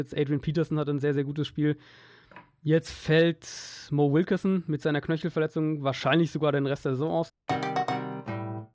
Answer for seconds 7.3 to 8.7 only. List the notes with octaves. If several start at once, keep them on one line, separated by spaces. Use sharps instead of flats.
C3 D#3 G3 F#4
G4
F#4
C3 D#3 G3 F#4
B1 A2 G3